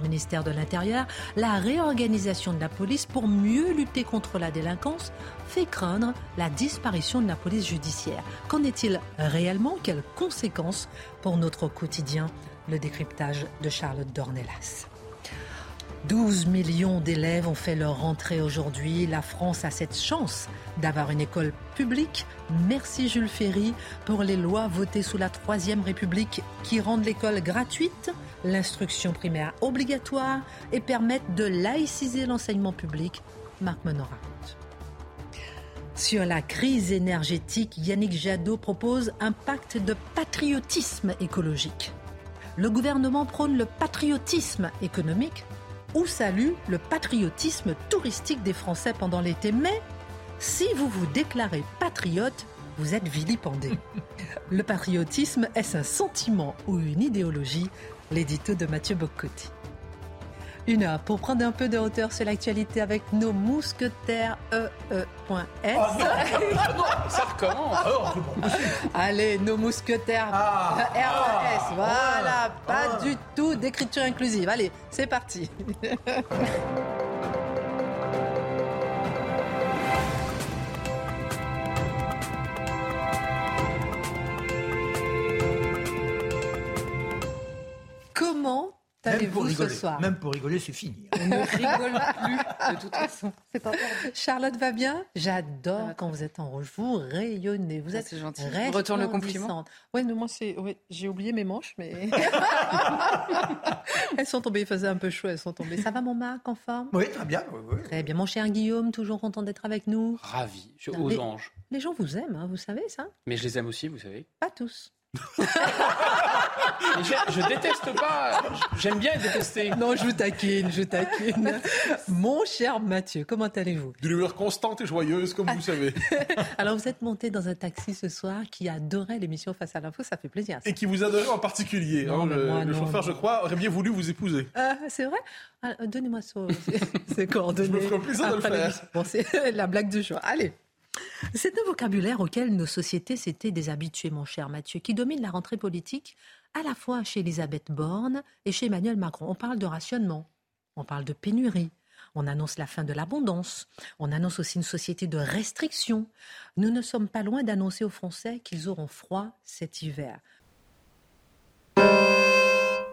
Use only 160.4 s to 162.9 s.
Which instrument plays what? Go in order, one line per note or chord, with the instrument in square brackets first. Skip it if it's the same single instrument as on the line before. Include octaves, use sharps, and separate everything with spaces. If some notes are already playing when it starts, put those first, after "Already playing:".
[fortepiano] G3 G#3 [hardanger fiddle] C5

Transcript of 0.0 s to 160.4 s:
au ministère de l'Intérieur. La réorganisation de la police pour mieux lutter contre la délinquance fait craindre la disparition de la police judiciaire. Qu'en est-il réellement Quelles conséquences pour notre quotidien? Le décryptage de Charlotte Dornelas. 12 millions d'élèves ont fait leur rentrée aujourd'hui. La France a cette chance d'avoir une école publique. Merci Jules Ferry pour les lois votées sous la Troisième République qui rendent l'école gratuite, l'instruction primaire obligatoire et permettent de laïciser l'enseignement public. Marc Menorat. Sur la crise énergétique, Yannick Jadot propose un pacte de patriotisme écologique. Le gouvernement prône le patriotisme économique ou salue le patriotisme touristique des Français pendant l'été. Mais si vous vous déclarez patriote, vous êtes vilipendé. le patriotisme, est-ce un sentiment ou une idéologie? L'édito de Mathieu Boccotti. Une heure pour prendre un peu de hauteur sur l'actualité avec nos mousquetaires EE.S. Ah ça recommence. Ah Allez, nos mousquetaires Ah. RES. Voilà, pas du tout d'écriture inclusive. Allez, c'est parti. Même pour ce rigoler. soir Même pour rigoler, c'est fini. On ne rigole plus de toute façon. Charlotte va bien? J'adore quand vous êtes en rouge. Vous rayonnez. Vous Ah, êtes c'est gentil. Retourne le compliment. Oui, moi c'est. Ouais, j'ai oublié mes manches, mais elles sont tombées. Il faisait un peu chaud. Elles sont tombées. Ça va, mon Marc, en forme? Oui, très bien. oui, oui. Très bien, mon cher Guillaume, toujours content d'être avec nous? Ravi, je Non, aux anges. Les gens vous aiment, hein, vous savez ça? Mais je les aime aussi, vous savez. Pas tous. Je, je déteste pas. J'aime bien détesté. Non, je vous taquine, je vous taquine. mon cher Mathieu, comment allez-vous? D'une humeur constante et joyeuse, comme vous savez. Alors, vous êtes monté dans un taxi ce soir qui adorait l'émission Face à l'info, ça fait plaisir. ça. Et qui vous adorait en particulier. Non, hein, le moi, le non, chauffeur, non. je crois, aurait bien voulu vous épouser. Ah, c'est vrai? Ah, Donnez-moi ça, c'est coordonné. Je me ferai plaisir de le faire. Bon, c'est la blague du jour. Allez. C'est un vocabulaire auquel nos sociétés s'étaient déshabituées, mon cher Mathieu, qui domine la rentrée politique à la fois chez Elisabeth Borne et chez Emmanuel Macron. On parle de rationnement. on parle de pénurie, on annonce la fin de l'abondance, on annonce aussi une société de restriction. Nous ne sommes pas loin d'annoncer aux Français qu'ils auront froid cet hiver.